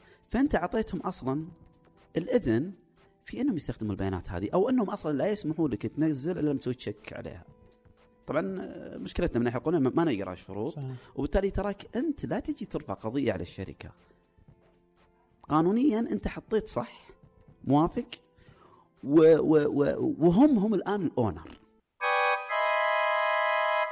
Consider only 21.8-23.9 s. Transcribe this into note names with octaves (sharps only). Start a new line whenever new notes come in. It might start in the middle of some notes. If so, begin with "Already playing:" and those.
B4 D5 G5 G#5 C#6 D#6
D#5 E5 G#5 B5 C6